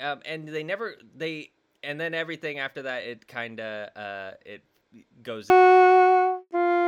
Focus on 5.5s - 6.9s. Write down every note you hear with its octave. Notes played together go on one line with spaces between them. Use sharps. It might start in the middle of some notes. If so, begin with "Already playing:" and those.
Already playing: F#4
F4